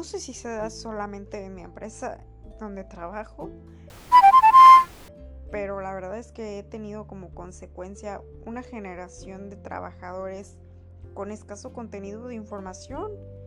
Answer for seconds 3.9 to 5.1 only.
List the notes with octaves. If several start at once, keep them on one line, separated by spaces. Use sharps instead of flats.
B5
G5
C6
A5
C6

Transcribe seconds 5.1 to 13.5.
pero la verdad es que he tenido como consecuencia una generación de trabajadores con escaso contenido de información